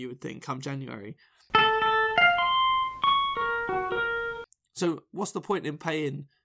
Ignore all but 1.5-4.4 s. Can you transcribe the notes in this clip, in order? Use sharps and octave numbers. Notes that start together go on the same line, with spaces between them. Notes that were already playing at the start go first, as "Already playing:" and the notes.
A4
A4
F5
C6
C#6
A#4
F#4
A#4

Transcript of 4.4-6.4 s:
So what's the point in paying?